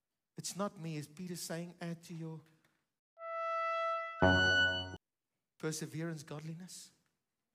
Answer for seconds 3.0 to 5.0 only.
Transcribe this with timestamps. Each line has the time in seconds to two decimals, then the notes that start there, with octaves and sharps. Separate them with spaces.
3.20 E5
4.22 F#2 F#6